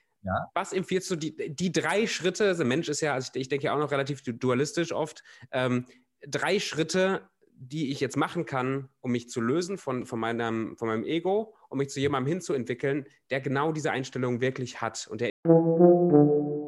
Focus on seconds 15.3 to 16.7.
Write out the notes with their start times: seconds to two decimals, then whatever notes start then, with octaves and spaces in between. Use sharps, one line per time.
15.47 E3
15.79 F3
16.11 D3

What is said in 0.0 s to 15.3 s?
ja. was empfiehlst du, die, die drei Schritte, also Mensch ist ja, also ich, ich denke ja auch noch relativ dualistisch oft, ähm, drei Schritte, die ich jetzt machen kann, um mich zu lösen von, von, meinem, von meinem Ego, um mich zu jemandem hinzuentwickeln, der genau diese Einstellung wirklich hat und der